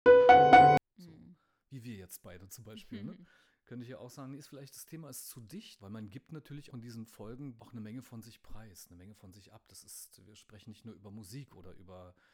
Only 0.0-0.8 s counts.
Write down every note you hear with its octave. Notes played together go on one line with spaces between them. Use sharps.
B4
F#5
F#5